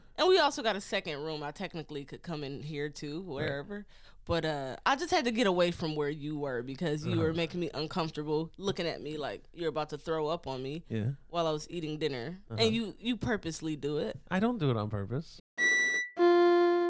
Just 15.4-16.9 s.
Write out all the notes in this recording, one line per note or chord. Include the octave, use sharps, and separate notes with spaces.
B6
F4